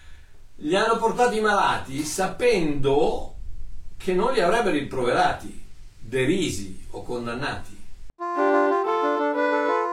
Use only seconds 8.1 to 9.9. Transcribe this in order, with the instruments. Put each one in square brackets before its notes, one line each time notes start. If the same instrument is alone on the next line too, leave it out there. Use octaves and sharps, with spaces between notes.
[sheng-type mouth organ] F4
[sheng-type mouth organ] D4 [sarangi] G4
[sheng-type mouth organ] F4
F4
[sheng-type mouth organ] F4 [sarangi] A4
[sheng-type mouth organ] D4
D4
[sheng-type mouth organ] D4 [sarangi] B4
[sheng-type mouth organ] A4
F4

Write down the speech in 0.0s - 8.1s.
Li hanno portati malati sapendo che non li avrebbero rimproverati, derisi o condannati.